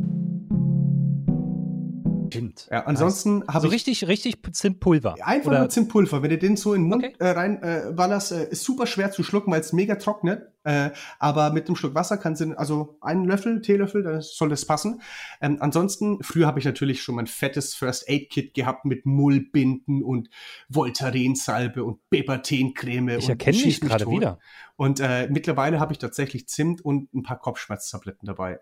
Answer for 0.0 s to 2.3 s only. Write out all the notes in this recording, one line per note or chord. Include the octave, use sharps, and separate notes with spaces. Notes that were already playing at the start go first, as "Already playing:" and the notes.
Already playing: D3 F3 G#3
C#3 F3 G#3
D#3 F#3 B3
E3 G3 A#3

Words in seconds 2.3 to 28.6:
Zimt. Ja, ansonsten habe so ich richtig, richtig Zimtpulver. Einfach oder? nur Zimtpulver. Wenn du den so in den Mund okay. äh, rein äh, ballerst, äh, ist super schwer zu schlucken, weil es mega trocknet. Äh, aber mit einem Schluck Wasser kannst du, also einen Löffel, Teelöffel, da soll das passen. Ähm, ansonsten, früher habe ich natürlich schon mein fettes First Aid Kit gehabt mit Mullbinden und Voltaren-Salbe und Beberten-Creme. Ich erkenne mich gerade wieder. Und äh, mittlerweile habe ich tatsächlich Zimt und ein paar Kopfschmerztabletten dabei.